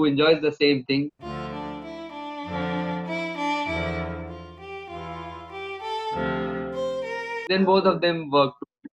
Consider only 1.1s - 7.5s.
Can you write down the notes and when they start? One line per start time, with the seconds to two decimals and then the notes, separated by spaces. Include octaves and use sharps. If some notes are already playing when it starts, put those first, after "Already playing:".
1.21 D2 D3 F3 F4
1.53 D4
1.83 E4
2.14 D4
2.44 F2 D3 F3
3.06 E4
3.36 D4
3.68 E2 D3 F3 E4
4.29 F4
4.59 G4
4.89 E2 E3 F4
5.51 G4
5.82 A4
6.13 D2 C3 F3
6.73 C5
7.04 A#4